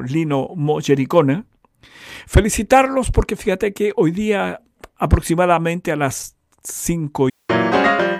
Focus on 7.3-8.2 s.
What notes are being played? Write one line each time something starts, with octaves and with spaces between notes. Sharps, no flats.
A#2 E3 F#3 A#3
G3 G#3 C#4 F#4 G#4 C5
G#3 C#5 F5 D#6 A#6
F3 G3